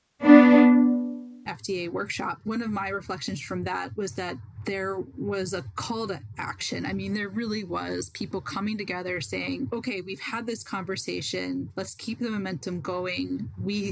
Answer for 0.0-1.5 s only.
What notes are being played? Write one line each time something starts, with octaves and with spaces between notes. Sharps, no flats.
B3 D4